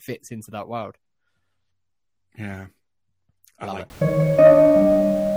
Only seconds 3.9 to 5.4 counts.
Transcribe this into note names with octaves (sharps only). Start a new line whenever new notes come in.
D#3 C#5
C#5
D4 C#5 D#5
G3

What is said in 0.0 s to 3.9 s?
fits into that world. Yeah, I like it.